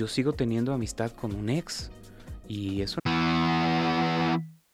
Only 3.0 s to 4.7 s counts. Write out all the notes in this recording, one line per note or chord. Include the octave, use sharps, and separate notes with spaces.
E3 B3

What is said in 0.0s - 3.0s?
yo sigo teniendo amistad con un ex y eso